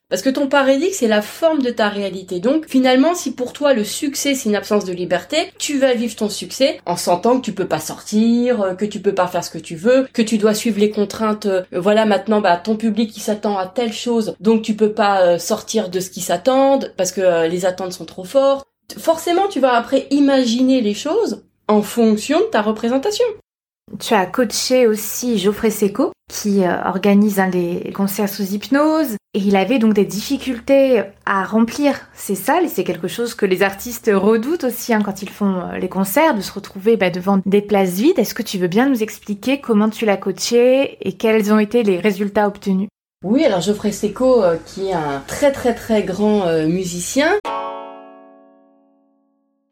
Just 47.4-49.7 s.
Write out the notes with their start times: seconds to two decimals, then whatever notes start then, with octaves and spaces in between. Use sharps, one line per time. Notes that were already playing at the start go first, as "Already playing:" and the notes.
47.45 F#3 A3 C#4